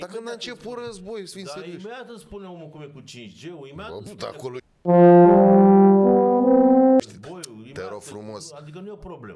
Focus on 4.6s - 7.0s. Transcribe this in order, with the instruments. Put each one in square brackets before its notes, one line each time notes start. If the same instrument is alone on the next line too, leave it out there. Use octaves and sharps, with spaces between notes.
[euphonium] F3
G3
B3
C4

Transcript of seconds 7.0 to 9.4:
știi, războiul, te imediat rog îți- frumos. Adică nu e o problemă.